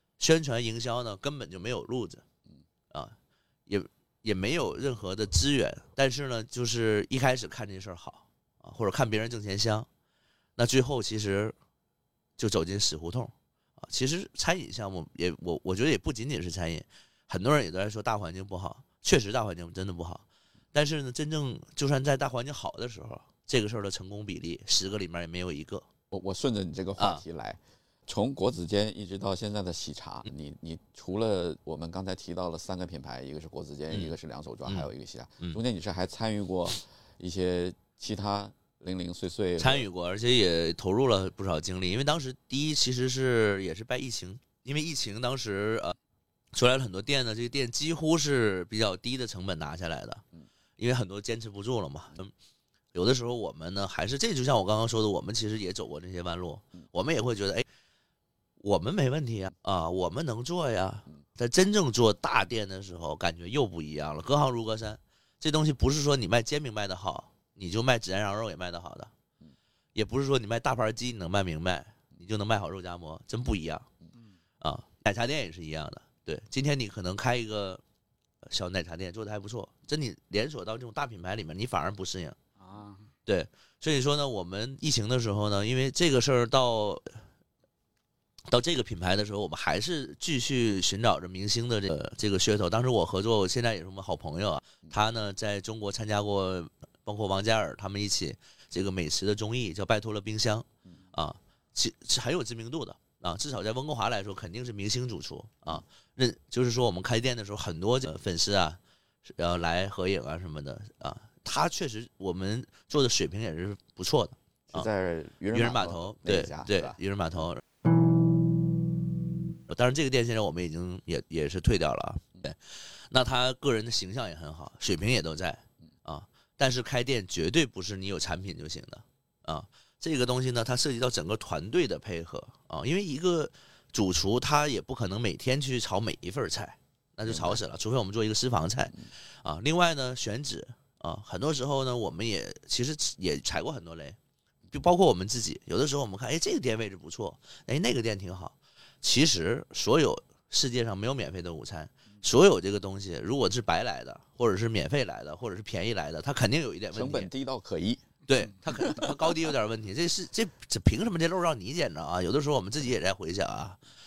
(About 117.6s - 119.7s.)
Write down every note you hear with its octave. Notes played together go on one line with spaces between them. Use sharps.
B1 E3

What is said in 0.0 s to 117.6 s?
宣传营销呢根本就没有路子，啊，也。也没有任何的资源，但是呢，就是一开始看这事儿好啊，或者看别人挣钱香，那最后其实就走进死胡同啊。其实餐饮项目也，我我觉得也不仅仅是餐饮，很多人也都在说大环境不好，确实大环境真的不好。但是呢，真正就算在大环境好的时候，这个事儿的成功比例十个里面也没有一个。我我顺着你这个话题来。从国子监一直到现在的喜茶，你你除了我们刚才提到了三个品牌，一个是国子监，一个是两手抓，还有一个喜茶，中间你是还参与过一些其他零零碎碎？参与过，而且也投入了不少精力。因为当时第一其实是也是拜疫情，因为疫情当时呃出来了很多店呢，这个店几乎是比较低的成本拿下来的，因为很多坚持不住了嘛。嗯，有的时候我们呢还是这就像我刚刚说的，我们其实也走过这些弯路，我们也会觉得哎。我们没问题呀，啊，我们能做呀。在真正做大店的时候，感觉又不一样了。隔行如隔山，这东西不是说你卖煎饼卖得好，你就卖孜然羊肉也卖得好的，也不是说你卖大盘鸡你能卖明白，你就能卖好肉夹馍，真不一样。啊，奶茶店也是一样的。对，今天你可能开一个小奶茶店，做的还不错，真你连锁到这种大品牌里面，你反而不适应啊。对，所以说呢，我们疫情的时候呢，因为这个事儿到。到这个品牌的时候，我们还是继续寻找着明星的这个这个噱头。当时我合作，我现在也是我们好朋友啊。他呢，在中国参加过，包括王嘉尔他们一起这个美食的综艺，叫《拜托了冰箱》，啊，其是很有知名度的啊。至少在温哥华来说，肯定是明星主厨啊。那就是说，我们开店的时候，很多粉丝啊，呃来合影啊什么的啊。他确实，我们做的水平也是不错的。在渔人码头，对对，渔人码头。